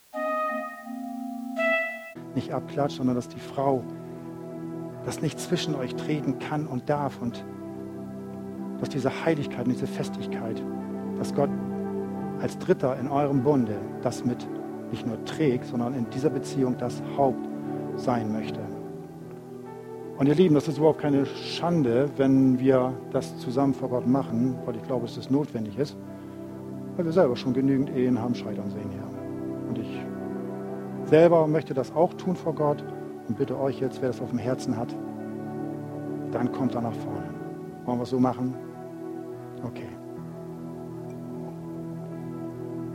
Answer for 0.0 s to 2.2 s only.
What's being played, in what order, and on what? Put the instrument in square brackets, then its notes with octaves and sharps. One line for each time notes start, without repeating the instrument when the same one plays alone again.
[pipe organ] B3 C#4 [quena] D#5
[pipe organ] A#3 C4
A#3 C4
[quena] E5